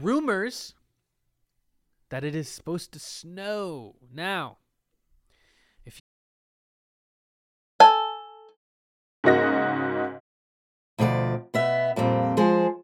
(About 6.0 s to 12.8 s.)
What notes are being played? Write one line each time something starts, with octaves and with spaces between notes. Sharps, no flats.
A4 G#5
G#2 C#3 A#3 F#4 D#5 A#6
D2 B2 F3 G#4 D5
B2 B3 E5
F2 A#2 G3 C4
F3 G#3 G#4 C5